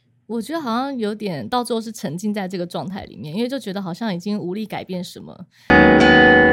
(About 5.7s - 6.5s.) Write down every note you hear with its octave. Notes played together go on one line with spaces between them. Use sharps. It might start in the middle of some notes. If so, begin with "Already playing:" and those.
Already playing: D#2 D#3 F#3 G#3 B3 C#4 G#4
G#3 B3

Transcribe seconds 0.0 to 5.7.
我觉得好像有点到最后是沉浸在这个状态里面，因为就觉得好像已经无力改变什么，